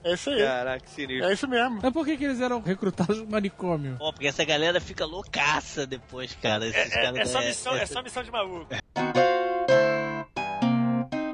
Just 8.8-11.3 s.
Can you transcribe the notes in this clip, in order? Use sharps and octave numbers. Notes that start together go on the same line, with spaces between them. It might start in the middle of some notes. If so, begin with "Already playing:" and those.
D#3 B3 C4 F#4
F4 F#4 C5 D5 F5
D3 A3 E4 C5
E2 G2 G#5
C3 A#3 C4
C4 D#4